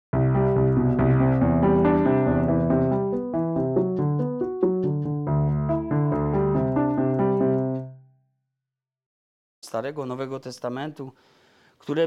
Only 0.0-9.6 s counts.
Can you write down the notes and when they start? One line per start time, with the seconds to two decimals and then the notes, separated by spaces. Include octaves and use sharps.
0.13 C2
0.35 G3
0.56 C2
0.77 B2
0.99 C2
1.20 C3
1.41 E2
1.63 G3
1.85 D4
2.05 C3
2.26 E2
2.48 E3
2.70 C3
2.91 G3
3.12 B3
3.34 E3
3.56 C3
3.76 F#3
3.99 D3
4.19 B3
4.41 F#4
4.63 F#3
4.84 D3
5.05 D3
5.27 D2
5.48 A3
5.69 E4
5.91 D3
6.12 D2
6.33 G3
6.55 C3
6.76 D4
6.97 C3
7.19 G3
7.41 C3